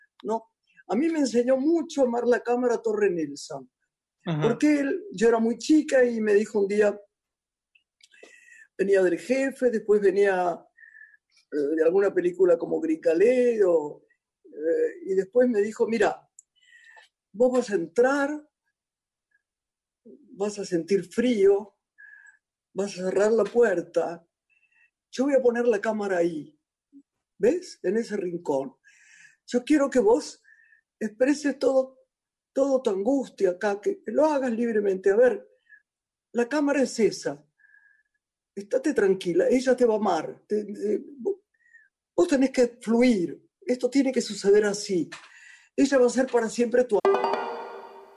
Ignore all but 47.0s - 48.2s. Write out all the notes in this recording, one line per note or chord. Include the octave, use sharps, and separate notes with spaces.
G4
B4
A#5
A#4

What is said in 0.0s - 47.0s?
¿no? A mí me enseñó mucho a amar la cámara Torre Nilsson, Ajá. porque él, yo era muy chica y me dijo un día, venía del jefe, después venía eh, de alguna película como Grincalé, o, eh, y después me dijo, mira, vos vas a entrar, vas a sentir frío, vas a cerrar la puerta, yo voy a poner la cámara ahí, ¿ves? En ese rincón. Yo quiero que vos expreses todo, todo tu angustia acá, que lo hagas libremente. A ver, la cámara es esa. Estate tranquila, ella te va a amar. Te- te- vos tenés que fluir. Esto tiene que suceder así. Ella va a ser para siempre tu